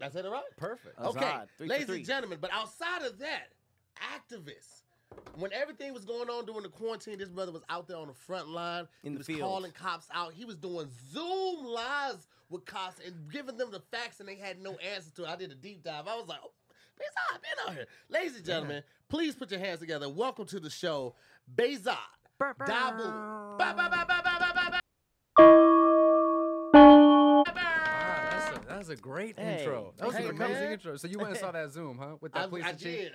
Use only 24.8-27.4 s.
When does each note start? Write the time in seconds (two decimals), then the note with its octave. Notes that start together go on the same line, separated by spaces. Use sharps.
25.36 E4 D#5 C#6 D6
26.74 D4 D5 G#5 C#6 G7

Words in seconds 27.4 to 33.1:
That's a great hey. intro. That was hey, an amazing intro. So you went and saw that Zoom, huh? With that I, police I did.